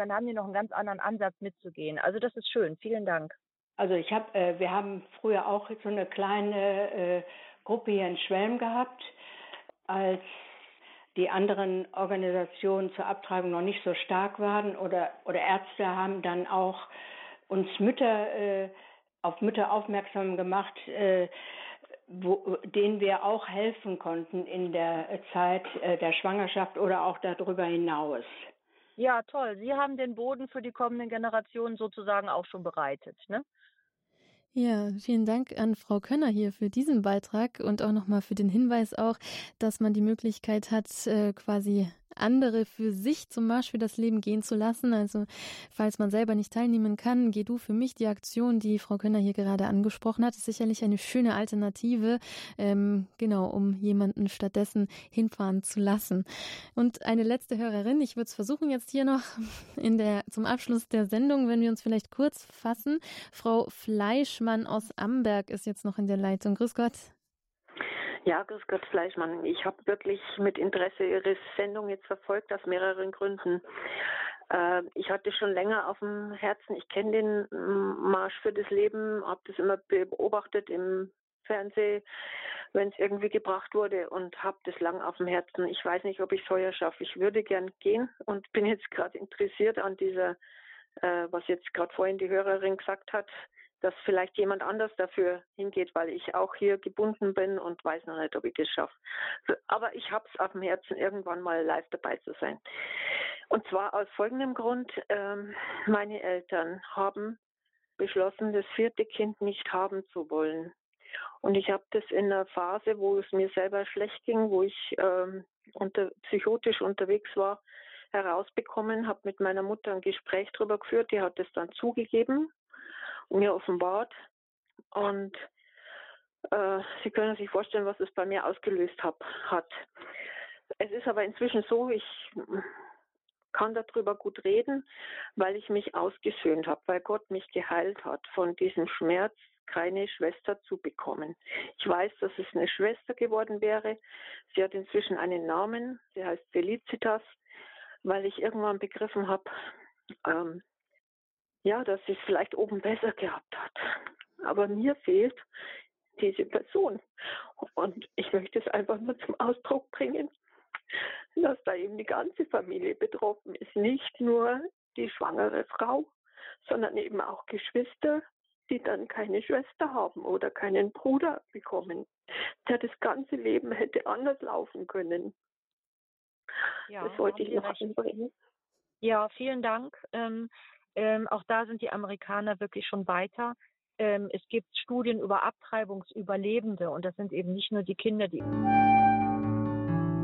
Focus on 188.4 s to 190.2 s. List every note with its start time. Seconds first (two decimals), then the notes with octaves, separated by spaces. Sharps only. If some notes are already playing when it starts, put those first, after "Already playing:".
Already playing: A1 D4
188.52 A3
188.64 G5
188.74 D4
188.98 D4
189.21 A2
189.43 A2
189.65 A3
189.88 E3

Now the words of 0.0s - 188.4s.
Dann haben die noch einen ganz anderen Ansatz mitzugehen. Also das ist schön. Vielen Dank. Also ich habe, äh, wir haben früher auch so eine kleine äh, Gruppe hier in Schwelm gehabt, als die anderen Organisationen zur Abtreibung noch nicht so stark waren oder, oder Ärzte haben dann auch uns Mütter äh, auf Mütter aufmerksam gemacht, äh, wo, denen wir auch helfen konnten in der Zeit äh, der Schwangerschaft oder auch darüber hinaus. Ja, toll. Sie haben den Boden für die kommenden Generationen sozusagen auch schon bereitet, ne? Ja, vielen Dank an Frau Könner hier für diesen Beitrag und auch nochmal für den Hinweis auch, dass man die Möglichkeit hat, äh, quasi andere für sich zum Beispiel das Leben gehen zu lassen. Also falls man selber nicht teilnehmen kann, geh du für mich die Aktion, die Frau Könner hier gerade angesprochen hat, ist sicherlich eine schöne Alternative, ähm, genau, um jemanden stattdessen hinfahren zu lassen. Und eine letzte Hörerin, ich würde es versuchen jetzt hier noch in der zum Abschluss der Sendung, wenn wir uns vielleicht kurz fassen. Frau Fleischmann aus Amberg ist jetzt noch in der Leitung. Grüß Gott. Ja, grüß Gott Fleischmann. Ich habe wirklich mit Interesse Ihre Sendung jetzt verfolgt, aus mehreren Gründen. Äh, ich hatte schon länger auf dem Herzen, ich kenne den Marsch für das Leben, habe das immer beobachtet im Fernsehen, wenn es irgendwie gebracht wurde und habe das lang auf dem Herzen. Ich weiß nicht, ob ich es heuer schaffe. Ich würde gern gehen und bin jetzt gerade interessiert an dieser, äh, was jetzt gerade vorhin die Hörerin gesagt hat, dass vielleicht jemand anders dafür hingeht, weil ich auch hier gebunden bin und weiß noch nicht, ob ich das schaffe. Aber ich habe es auf dem Herzen, irgendwann mal live dabei zu sein. Und zwar aus folgendem Grund, ähm, meine Eltern haben beschlossen, das vierte Kind nicht haben zu wollen. Und ich habe das in einer Phase, wo es mir selber schlecht ging, wo ich ähm, unter, psychotisch unterwegs war, herausbekommen, habe mit meiner Mutter ein Gespräch darüber geführt, die hat es dann zugegeben mir offenbart. Und äh, Sie können sich vorstellen, was es bei mir ausgelöst hab, hat. Es ist aber inzwischen so, ich kann darüber gut reden, weil ich mich ausgesöhnt habe, weil Gott mich geheilt hat von diesem Schmerz, keine Schwester zu bekommen. Ich weiß, dass es eine Schwester geworden wäre. Sie hat inzwischen einen Namen. Sie heißt Felicitas, weil ich irgendwann begriffen habe, ähm, ja, dass sie es vielleicht oben besser gehabt hat. Aber mir fehlt diese Person. Und ich möchte es einfach nur zum Ausdruck bringen, dass da eben die ganze Familie betroffen ist. Nicht nur die schwangere Frau, sondern eben auch Geschwister, die dann keine Schwester haben oder keinen Bruder bekommen, der das ganze Leben hätte anders laufen können. Ja, das wollte ich noch anbringen. Ja, vielen Dank. Ähm, ähm, auch da sind die Amerikaner wirklich schon weiter. Ähm, es gibt Studien über Abtreibungsüberlebende und das sind eben nicht nur die Kinder, die